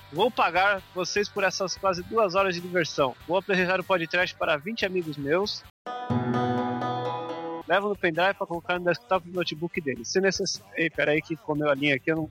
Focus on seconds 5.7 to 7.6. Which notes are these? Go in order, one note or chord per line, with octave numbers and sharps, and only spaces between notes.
B3
B2 E3
B3
E3
B3
E3
E3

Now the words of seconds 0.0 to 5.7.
Vou pagar vocês por essas quase duas horas de diversão. Vou apresentar o podcast para 20 amigos meus.